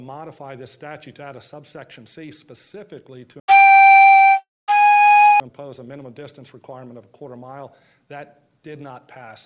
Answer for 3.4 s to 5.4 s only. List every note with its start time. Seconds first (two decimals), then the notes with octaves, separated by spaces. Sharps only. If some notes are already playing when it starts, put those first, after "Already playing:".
3.49 G5
4.68 G#5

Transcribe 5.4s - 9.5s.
impose a minimum distance requirement of a quarter mile. That did not pass,